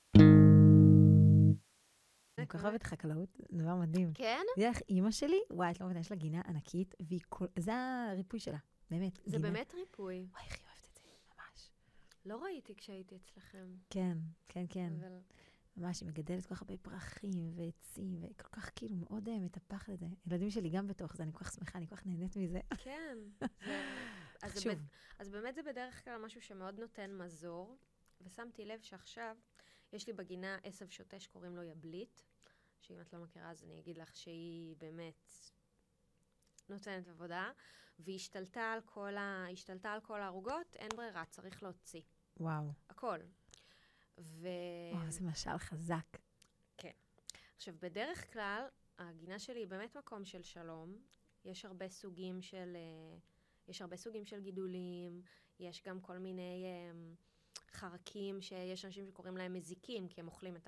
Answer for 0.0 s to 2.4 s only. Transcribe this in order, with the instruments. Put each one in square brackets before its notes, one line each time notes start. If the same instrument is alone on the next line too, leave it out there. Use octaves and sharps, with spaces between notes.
[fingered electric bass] G#2 D#3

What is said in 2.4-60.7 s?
אני כל כך אוהבת חקלאות, דבר מדהים. כן? זה איך אימא שלי, וואי, את לא מבינה, יש לה גינה ענקית, והיא כל... זה הריפוי שלה, באמת. זה גינה. באמת ריפוי. וואי, איך היא אוהבת את זה, ממש. לא ראיתי כשהייתי אצלכם. כן, כן, כן. אבל... ממש, היא מגדלת כל כך הרבה פרחים ועצים, וכל כך כאילו מאוד uh, מטפחת את זה. ילדים שלי גם בתוך זה, אני כל כך שמחה, אני כל כך נהנית מזה. כן. זה... אז. זה, אז באמת זה בדרך כלל משהו שמאוד נותן מזור, ושמתי לב שעכשיו יש לי בגינה עשב שוטה שקוראים לו יבלית, שאם את לא מכירה אז אני אגיד לך שהיא באמת נותנת עבודה, והיא השתלטה על כל, ה... השתלטה על כל הערוגות, אין ברירה, צריך להוציא. וואו. הכל. ו... וואו, איזה משל חזק. כן. עכשיו, בדרך כלל, הגינה שלי היא באמת מקום של שלום. יש הרבה סוגים של... Uh, יש הרבה סוגים של גידולים, יש גם כל מיני uh, חרקים שיש אנשים שקוראים להם מזיקים, כי הם אוכלים את